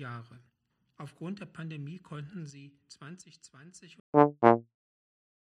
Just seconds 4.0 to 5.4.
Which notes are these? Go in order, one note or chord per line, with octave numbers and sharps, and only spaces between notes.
D3
A#2